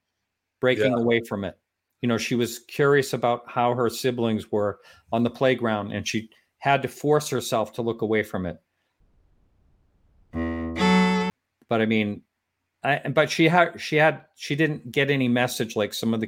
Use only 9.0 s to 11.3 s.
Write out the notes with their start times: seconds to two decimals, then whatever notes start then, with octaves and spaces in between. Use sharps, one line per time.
10.34 E2
10.76 F#3 A4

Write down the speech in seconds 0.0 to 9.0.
Breaking yeah. away from it. You know, she was curious about how her siblings were on the playground and she had to force herself to look away from it.